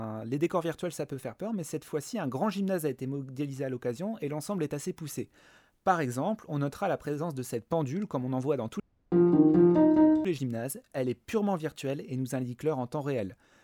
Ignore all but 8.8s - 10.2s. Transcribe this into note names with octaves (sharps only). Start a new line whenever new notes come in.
F3
D#3
F3
D#4
D#4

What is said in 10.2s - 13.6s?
les gymnases. Elle est purement virtuelle et nous indique l'heure en temps réel.